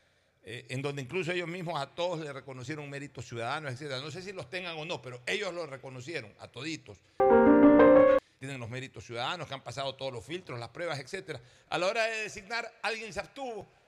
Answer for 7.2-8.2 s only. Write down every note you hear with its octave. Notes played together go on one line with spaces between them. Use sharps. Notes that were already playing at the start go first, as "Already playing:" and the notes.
Already playing: G4 C5
A#3
D4
D4
C5
C#5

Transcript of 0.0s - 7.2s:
eh, en donde incluso ellos mismos a todos le reconocieron méritos ciudadanos, etcétera. No sé si los tengan o no, pero ellos lo reconocieron a toditos.